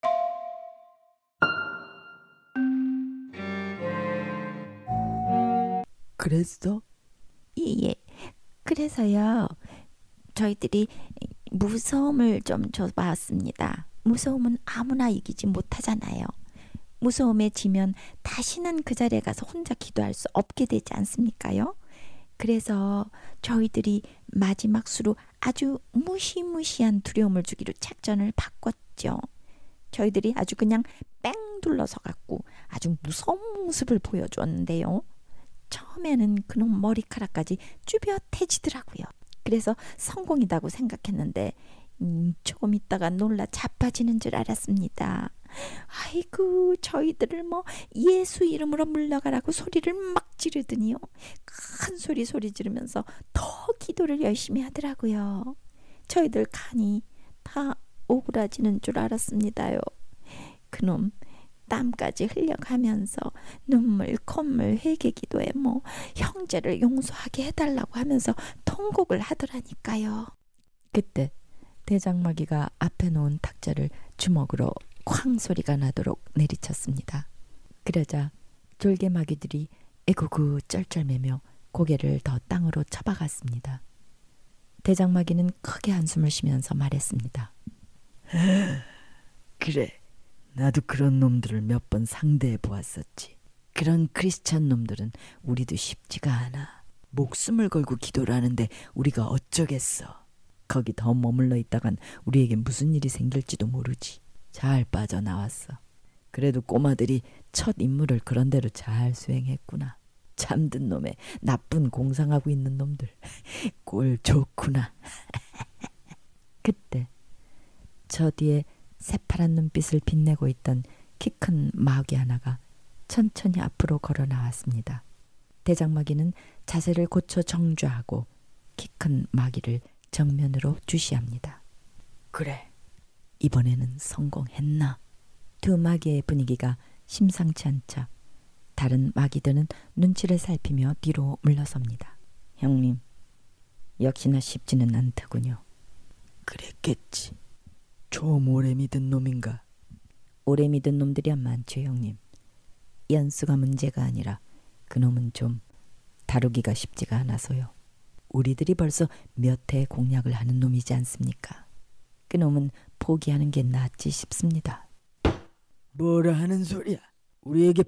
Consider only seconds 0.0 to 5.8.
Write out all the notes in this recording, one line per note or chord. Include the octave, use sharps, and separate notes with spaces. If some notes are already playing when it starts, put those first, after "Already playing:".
E5 F5 C6
F6
C4
F#2 G3
G#2 D3 F3 C5
A1 F#5
F#3 A#3